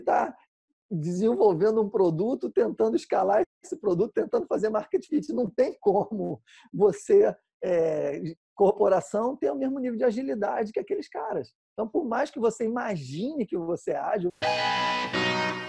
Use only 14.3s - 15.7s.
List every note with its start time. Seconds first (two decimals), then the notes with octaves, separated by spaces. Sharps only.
14.42 B1 B4 D#5 G5 G#5
15.14 G2 B2 F#3 D#4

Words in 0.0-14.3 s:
está desenvolvendo um produto, tentando escalar esse produto, tentando fazer market fit. Não tem como você, é, corporação, ter o mesmo nível de agilidade que aqueles caras. Então, por mais que você imagine que você é ágil,